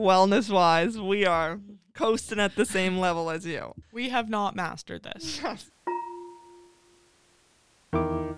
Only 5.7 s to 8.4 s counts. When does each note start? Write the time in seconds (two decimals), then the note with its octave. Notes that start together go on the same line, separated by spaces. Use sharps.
5.87 F4 A#5
7.93 E2 D#3 E4 D6